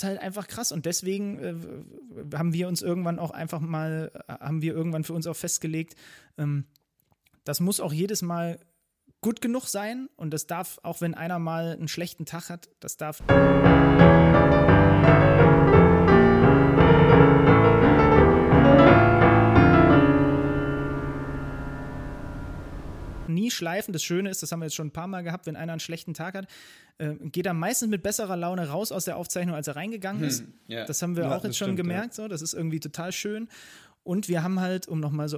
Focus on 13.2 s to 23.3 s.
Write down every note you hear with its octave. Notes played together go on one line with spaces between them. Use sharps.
F1 F2 C#3 C#5
C#2 C#3 E3
E1 E2 E3 C#5
D2 C#3 E3 D5
D5
G1 G2 E3 D5
A1 G2 D3 E5
C#5
D2 C#3 E3 A#4
G4
F1 F2 E3 A4
A#1 A#2 G4
C#2 C#3 E3
G1 F2 E3 A4
A#4
A4
C#2 C#3 E3 A#4
A4
A1 A2 E3 A4
A#4
E1 D2 D3 A#4
A4
A4
F1 E2 E3 G4
C#2 C#3 E3
A#3
C#4
D4
E4
A1 A2 E3 F4
A1 A2 E3
F1 F2 D3 F4
E4
C#3 D4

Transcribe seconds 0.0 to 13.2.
halt einfach krass. Und deswegen äh, haben wir uns irgendwann auch einfach mal, äh, haben wir irgendwann für uns auch festgelegt, ähm, das muss auch jedes Mal gut genug sein und das darf, auch wenn einer mal einen schlechten Tag hat, das darf